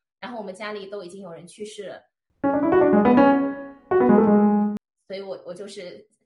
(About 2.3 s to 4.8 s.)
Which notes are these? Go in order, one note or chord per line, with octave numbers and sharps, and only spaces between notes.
C#4
D4
E4
F#4
D4
G#3
B3
C#4
F#4
B3
G#3
A3
G#3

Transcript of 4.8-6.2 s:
所以我我就是